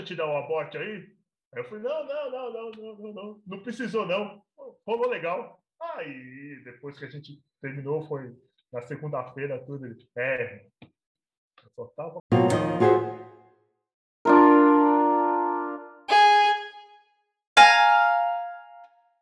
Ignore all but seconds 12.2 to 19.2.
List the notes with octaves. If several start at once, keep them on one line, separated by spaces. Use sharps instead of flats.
B2 F#3 A#3 C4 F4
D#2 A#2 D#3 F3 D#5
F4 F#4 G#4 A#4 C5 E5
D4 F4 A#4
G#4
F5 G#5 A#5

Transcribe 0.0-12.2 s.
eu te dar um aborte aí? Aí eu falei, não, não, não, não, não, não, não. Não precisou, não. Rolou legal. Aí, depois que a gente terminou, foi na segunda-feira, tudo, ele, é, eu só tava